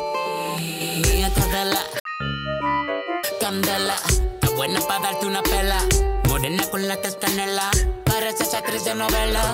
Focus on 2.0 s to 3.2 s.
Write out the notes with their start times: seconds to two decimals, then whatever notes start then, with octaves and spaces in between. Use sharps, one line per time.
2.05 D#6 A#6 D#7
2.20 C#2 F6 A6 F#7
2.46 D#5
2.62 D4 B5 B6 D7
2.88 G4 B4 C#5 E5
3.06 E4 F4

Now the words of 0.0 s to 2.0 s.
Mía cadela,